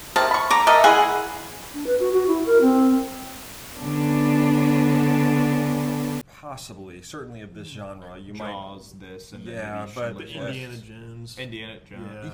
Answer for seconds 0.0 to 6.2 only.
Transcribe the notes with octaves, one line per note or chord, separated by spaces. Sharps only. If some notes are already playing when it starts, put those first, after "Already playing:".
C3 D#3 A#3 A5
B5 C#6
D3 A#5 D6
A3 A#4 D#5
G#3 E4 G#4 F#5 G#5
D4
B4
F#4
F#4
E4
A#4
C4
D3 B3 C#4 D4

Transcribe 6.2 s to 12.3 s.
Possibly, certainly of this genre, you Jaws, this, and Yeah, then maybe but- The Indiana List. Jones. Indiana Jones.